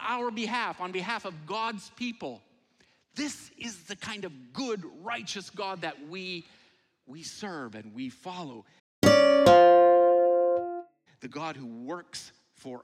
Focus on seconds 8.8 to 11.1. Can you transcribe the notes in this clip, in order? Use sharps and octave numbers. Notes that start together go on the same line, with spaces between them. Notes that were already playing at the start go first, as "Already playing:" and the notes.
C#4 D5
F4 C5